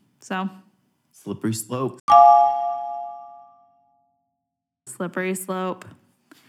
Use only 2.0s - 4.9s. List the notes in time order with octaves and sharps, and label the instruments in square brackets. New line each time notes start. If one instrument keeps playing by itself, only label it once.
[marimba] F5 G#5 D6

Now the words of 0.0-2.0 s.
So, slippery slope.